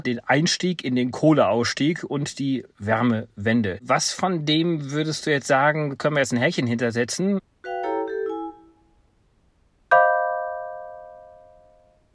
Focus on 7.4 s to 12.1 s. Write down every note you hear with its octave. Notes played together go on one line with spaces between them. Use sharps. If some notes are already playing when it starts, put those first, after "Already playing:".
F#4 B4 F5 G5
E4 G4 A4 C#5 G5 A#5
G4 A4
E4 G#5
C5 D#5 F5 B5 D6 G6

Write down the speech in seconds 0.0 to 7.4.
den Einstieg in den Kohleausstieg und die Wärmewende. Was von dem würdest du jetzt sagen, können wir jetzt ein Härchen hintersetzen?